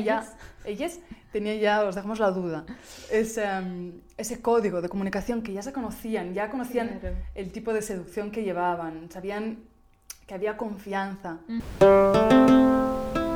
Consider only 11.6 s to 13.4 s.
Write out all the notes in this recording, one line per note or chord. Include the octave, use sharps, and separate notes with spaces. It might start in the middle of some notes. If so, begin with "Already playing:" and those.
G3
A3
C4
C4
E4